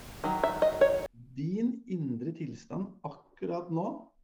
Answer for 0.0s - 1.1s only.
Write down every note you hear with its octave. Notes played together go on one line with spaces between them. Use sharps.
D#3 F#3
E5
D#5
C#5